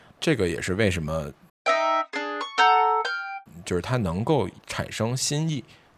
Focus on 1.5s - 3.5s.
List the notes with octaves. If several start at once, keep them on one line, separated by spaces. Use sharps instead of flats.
D#4 E5 G5
D4 G#4
C#6
A4 F#5 A#5 G6
G5 F6